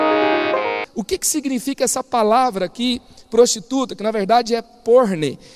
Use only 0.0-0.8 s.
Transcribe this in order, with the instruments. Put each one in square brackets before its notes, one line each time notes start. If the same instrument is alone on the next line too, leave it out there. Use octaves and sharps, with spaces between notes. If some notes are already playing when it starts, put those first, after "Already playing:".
Already playing: [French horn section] C#3 G#3 D#4 [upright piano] A#4
[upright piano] G#4
G4
F4
D#5
[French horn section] G#2 [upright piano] C5
[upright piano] A#4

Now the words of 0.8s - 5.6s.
o que, que significa essa palavra aqui, prostituta, que na verdade é porne,